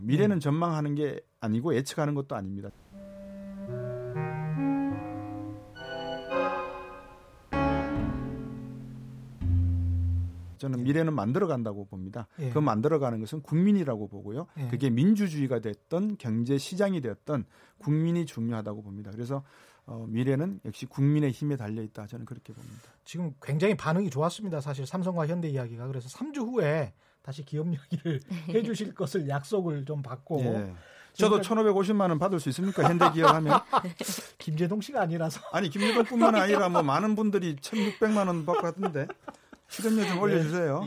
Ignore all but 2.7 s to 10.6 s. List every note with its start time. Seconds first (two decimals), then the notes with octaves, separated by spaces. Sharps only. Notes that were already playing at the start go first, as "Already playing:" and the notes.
2.92 G3
3.67 B2
4.15 D#3
4.56 C#4
4.90 G#2
5.75 C3 E3 F#6
6.30 B2 F#3 C#4 C5 D#6
7.53 D2 C#4
7.95 C3 A3
9.41 F2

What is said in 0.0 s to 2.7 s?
미래는 전망하는 게 아니고 예측하는 것도 아닙니다.